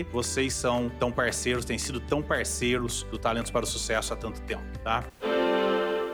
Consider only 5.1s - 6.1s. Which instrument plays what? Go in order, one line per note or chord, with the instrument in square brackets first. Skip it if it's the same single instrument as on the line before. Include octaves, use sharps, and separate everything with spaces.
[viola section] G3 C4 F4 A4 C5 D5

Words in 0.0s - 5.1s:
vocês são tão parceiros, têm sido tão parceiros do Talentos para o Sucesso há tanto tempo, tá?